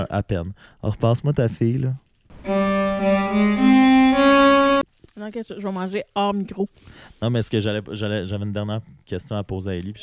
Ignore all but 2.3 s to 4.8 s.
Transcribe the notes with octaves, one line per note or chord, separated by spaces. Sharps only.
G3
G3
G#3
C4
C#4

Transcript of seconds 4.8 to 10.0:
Non, ok, je je vais manger hors micro. Non, mais est-ce que j'allais, j'allais- j'avais une dernière question à poser à Ellie, puis